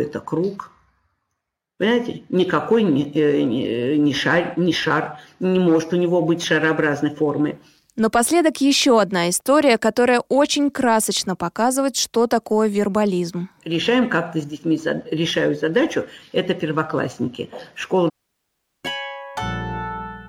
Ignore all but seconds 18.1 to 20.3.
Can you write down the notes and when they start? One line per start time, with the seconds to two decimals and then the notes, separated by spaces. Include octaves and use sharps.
18.85 C#5 G#5 B5
19.37 A#1 G3 A4 F#5